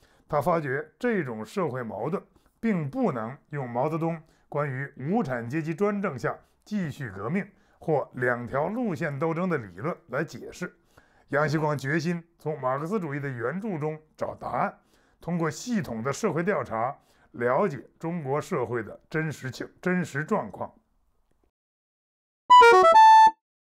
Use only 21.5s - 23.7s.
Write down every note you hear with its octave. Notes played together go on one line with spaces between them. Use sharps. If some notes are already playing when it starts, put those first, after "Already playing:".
B5
A#4
F#4
E5
A5